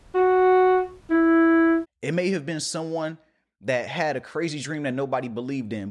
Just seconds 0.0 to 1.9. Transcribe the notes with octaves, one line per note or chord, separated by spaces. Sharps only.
F#4
E4